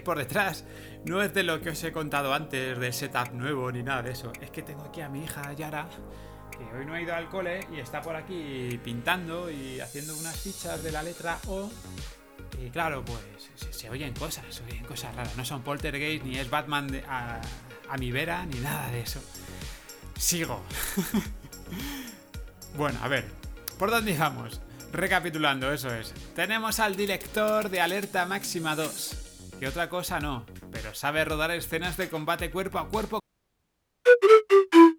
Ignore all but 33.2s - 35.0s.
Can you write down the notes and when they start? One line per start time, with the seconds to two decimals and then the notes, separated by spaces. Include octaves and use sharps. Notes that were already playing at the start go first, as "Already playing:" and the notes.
34.06 B4
34.22 G4
34.28 A4
34.50 G4
34.73 E4